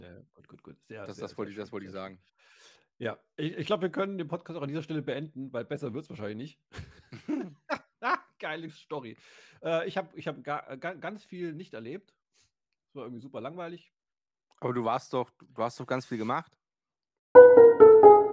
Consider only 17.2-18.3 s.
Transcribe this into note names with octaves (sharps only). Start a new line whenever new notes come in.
B4
A#4
A4
G#4